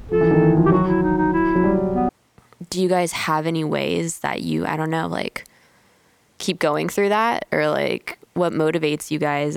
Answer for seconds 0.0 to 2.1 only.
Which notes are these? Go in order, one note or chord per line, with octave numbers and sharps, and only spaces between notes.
F3 A4
E3
D#3
E3
F3
G4
F#3 F#4
E4
D#4
D#4
E4
F#3
G3
B3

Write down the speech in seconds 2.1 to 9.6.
do you guys have any ways that you, I don't know, like keep going through that, or like what motivates you guys?